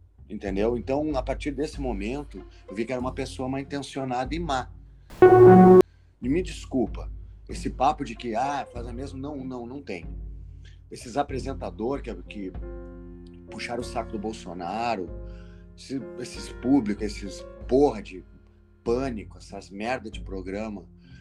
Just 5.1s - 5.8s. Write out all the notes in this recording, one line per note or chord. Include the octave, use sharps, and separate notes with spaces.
A#2 F#4
F#3 F#4